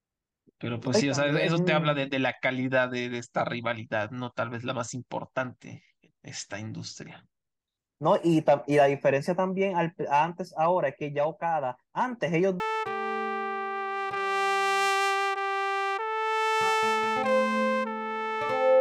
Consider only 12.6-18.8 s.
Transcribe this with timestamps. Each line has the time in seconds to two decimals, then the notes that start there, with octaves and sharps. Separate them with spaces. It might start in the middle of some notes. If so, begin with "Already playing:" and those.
Already playing: A4
12.86 A3 G4
14.11 G3 G4
15.36 G4
15.99 A4
16.61 G3
16.83 A3
17.03 A3
17.16 C4
17.23 A3 C5
17.86 A4
18.41 D4
18.49 C4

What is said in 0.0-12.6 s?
Pero pues sí, o sea, eso te habla de, de la calidad de, de esta rivalidad, no tal vez la más importante en esta industria. No, y, y la diferencia también al, antes, ahora, es que ya Okada, antes ellos